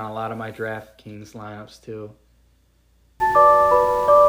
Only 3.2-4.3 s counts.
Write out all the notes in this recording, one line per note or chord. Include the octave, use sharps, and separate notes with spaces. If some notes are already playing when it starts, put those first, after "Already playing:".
Already playing: F#4 A5 A6
B4 D5 D6
F#4 B4 B5
B4 D5 D6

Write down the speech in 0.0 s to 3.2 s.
on a lot of my DraftKings lineups too.